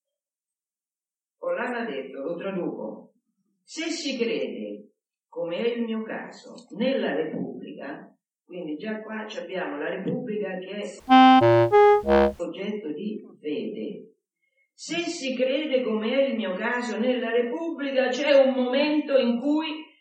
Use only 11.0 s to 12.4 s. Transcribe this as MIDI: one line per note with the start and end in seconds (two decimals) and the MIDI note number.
11.10 11.38 60
11.41 11.64 46
11.72 11.95 68
12.06 12.25 37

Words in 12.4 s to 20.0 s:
oggetto di fede, Se si crede, come è il mio caso, nella Repubblica, c'è un momento in cui